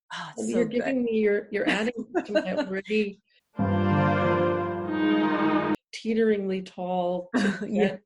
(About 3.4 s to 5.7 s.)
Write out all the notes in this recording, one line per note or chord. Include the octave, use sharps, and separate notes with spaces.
G2 A#3 D4 F4 C5
D3
F3
D#3 G#3 D#4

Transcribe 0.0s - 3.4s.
Oh, so you're good. giving me you're you're adding to my already